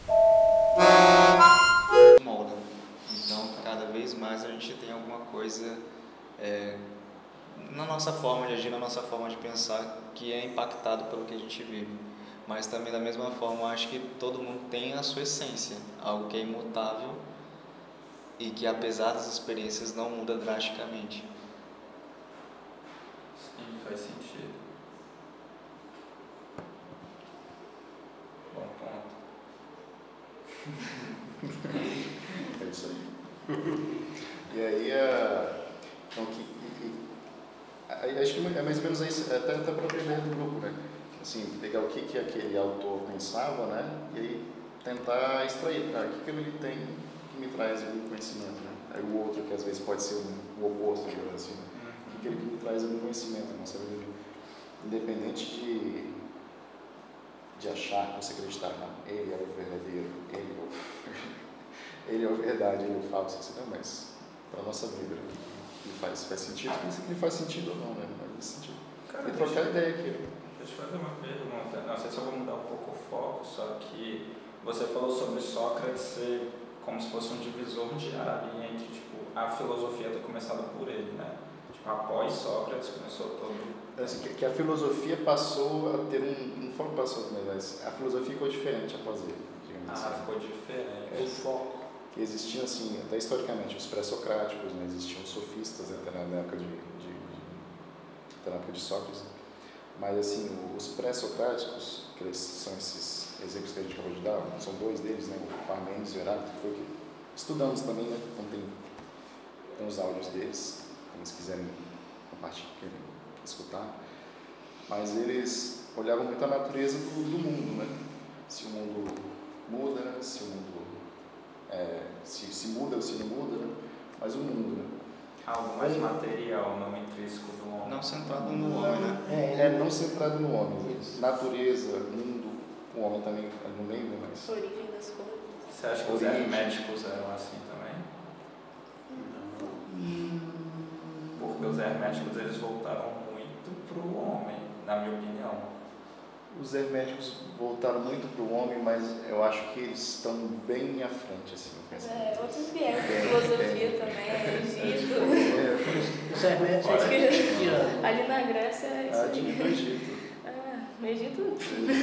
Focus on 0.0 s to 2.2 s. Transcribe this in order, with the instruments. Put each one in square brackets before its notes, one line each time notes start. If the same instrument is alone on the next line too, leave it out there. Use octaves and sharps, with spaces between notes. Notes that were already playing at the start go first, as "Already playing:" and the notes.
[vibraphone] D#5 E5 A5
[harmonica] F3 F#3 D#4
C6 F6
[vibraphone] F#4 A4 B4 [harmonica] G#4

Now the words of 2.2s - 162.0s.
moldam. Então, cada vez mais a gente tem alguma coisa é, na nossa forma de agir, na nossa forma de pensar, que é impactado pelo que a gente vive. Mas também, da mesma forma, eu acho que todo mundo tem a sua essência, algo que é imutável e que, apesar das experiências, não muda drasticamente. Sim, faz sentido. Bom ponto. é isso aí. E aí, a, então, que, acho que é mais ou menos isso, até, até a própria ideia do grupo, né? Assim, pegar o que, que aquele autor pensava, né? E aí tentar extrair, ah, o que, que ele tem que me traz algum conhecimento, né? Aí o outro, que às vezes pode ser o oposto, digamos assim, né? o que, que ele me traz algum conhecimento nossa vida. Independente de, de achar, você acreditar, não, ele é o verdadeiro, ele é o, ele é o verdade, ele é o falso, assim, não, mas para a nossa vida. Né? Que faz, faz sentido, isso que faz sentido ou não, né? Mas faz sentido. Cara, e trocar deixa, ideia aqui. Deixa eu fazer uma pergunta. Não sei se eu vou mudar um pouco o foco, só que você falou sobre Sócrates ser como se fosse um divisor de área entre tipo, a filosofia ter começado por ele, né? Tipo, após Sócrates começou todo. É assim, que, que a filosofia passou a ter um. Não foram passou, mas a filosofia ficou diferente após ele. Ah, assim. ficou diferente. É, o foco existiam assim, até historicamente, os pré-socráticos, né? existiam sofistas até na época de, de, de, até na época de Sócrates, mas assim, os pré-socráticos, que são esses exemplos que a gente acabou de dar, são dois deles, né? o Parmênides e o Heráclito, que foi que estudamos também, né? então tem, tem os áudios deles, se eles quiserem compartilhar, escutar, mas eles olhavam muito a natureza do, do mundo, né? se o mundo muda, se o mundo é, se, se muda ou se não muda, né? mas o mundo. Né? Algo mais material, não intrínseco do homem. Não centrado no homem, né? É, é não centrado no homem. Isso. Natureza, mundo, o homem também no meio, né? Mas... Origem das coisas. Você acha que Origem. os herméticos eram assim também? Não. Porque os herméticos eles voltaram muito para o homem, na minha opinião os herméticos voltaram muito para o homem, mas eu acho que eles estão bem à frente, assim. É, outros vieram com filosofia é, também, é, Egito. É, os herméticos é, ali na Grécia é isso aí. no Egito. Ah, no Egito,